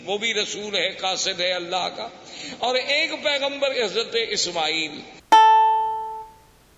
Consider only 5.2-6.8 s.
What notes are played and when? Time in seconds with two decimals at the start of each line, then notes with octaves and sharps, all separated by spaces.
5.32 A4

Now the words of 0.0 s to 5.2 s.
وہ بھی رسول ہے، قاصد ہے اللہ کا۔ اور ایک پیغمبر حضرت اسماعیل،